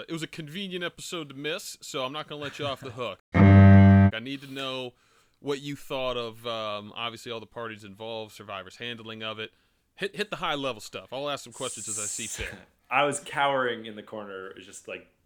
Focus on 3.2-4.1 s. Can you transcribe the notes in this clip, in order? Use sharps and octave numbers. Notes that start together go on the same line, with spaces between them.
G2